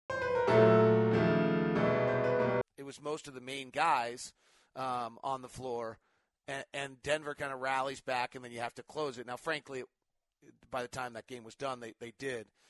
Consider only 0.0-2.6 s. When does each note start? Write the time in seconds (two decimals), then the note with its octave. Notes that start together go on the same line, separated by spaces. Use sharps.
0.10 C5
0.22 B4
0.35 A#4
0.47 A#2 F#3 A3 A4
1.11 D#2 C#3 F3 A3
1.75 C2 B2 G#3 A4
2.07 C5
2.24 B4
2.39 B2 G3 A#3 B4